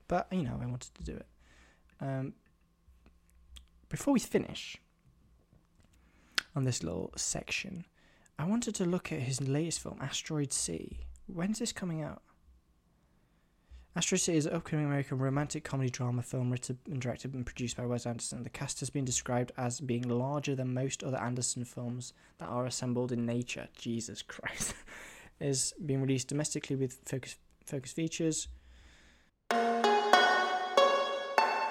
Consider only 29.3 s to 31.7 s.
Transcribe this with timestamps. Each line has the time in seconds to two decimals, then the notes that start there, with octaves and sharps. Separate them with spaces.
29.51 A#3
29.84 G#4
30.13 F#4
30.77 C#5
31.38 A5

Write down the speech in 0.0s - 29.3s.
But you know, I wanted to do it. Um, before we finish on this little section, I wanted to look at his latest film, Asteroid City. When's this coming out? Asteroid City is an upcoming American romantic comedy drama film written and directed and produced by Wes Anderson. The cast has been described as being larger than most other Anderson films that are assembled in nature. Jesus Christ. is being released domestically with focus focus features.